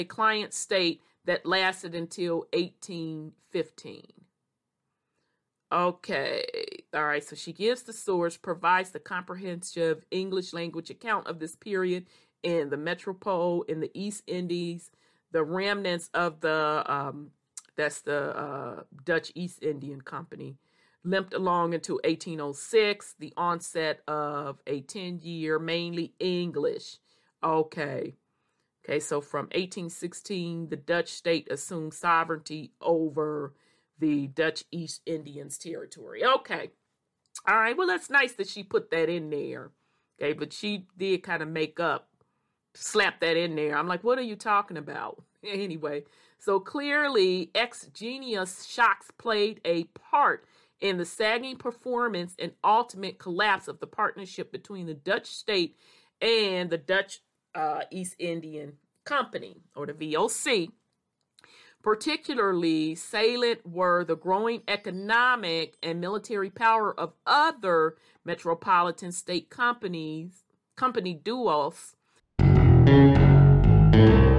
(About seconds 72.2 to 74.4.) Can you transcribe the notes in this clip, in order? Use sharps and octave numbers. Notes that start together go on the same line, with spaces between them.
F#1
E1
C#3
F#1
G#1
A2
C2